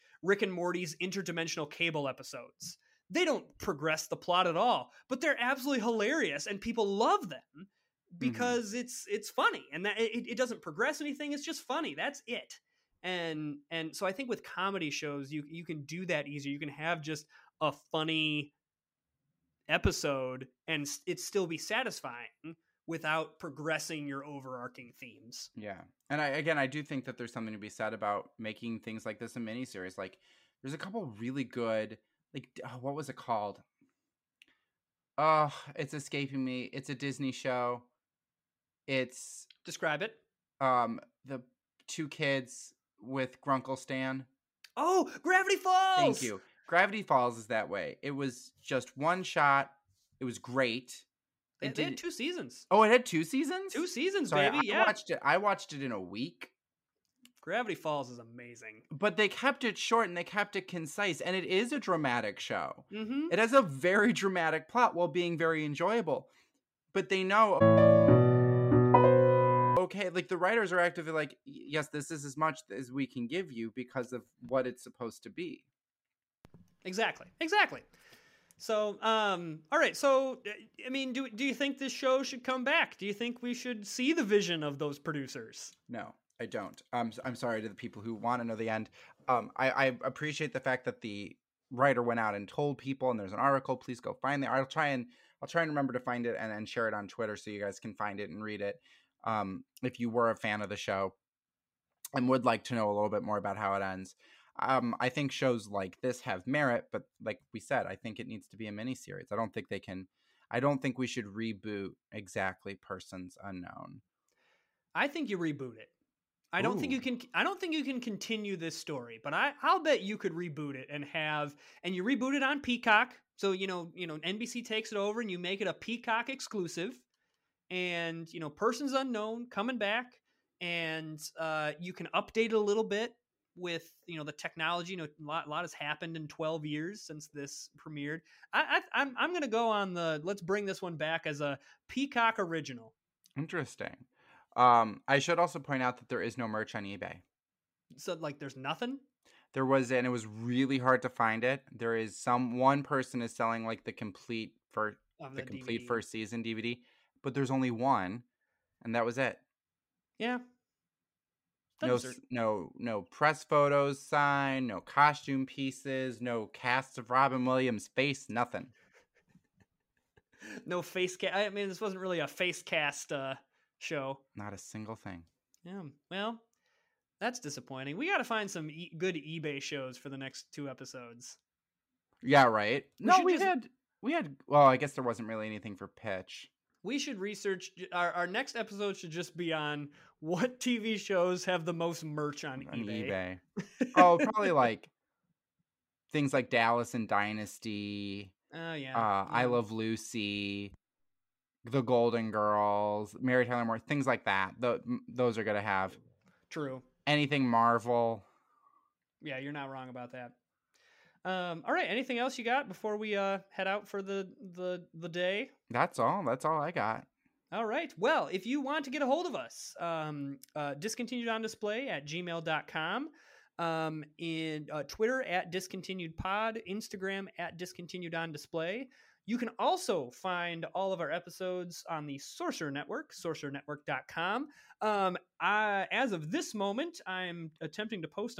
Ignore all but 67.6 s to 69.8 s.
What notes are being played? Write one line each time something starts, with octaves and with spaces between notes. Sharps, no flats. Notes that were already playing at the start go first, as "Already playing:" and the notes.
Already playing: A2 E3 C#5
D5
B2
B2
B4
C5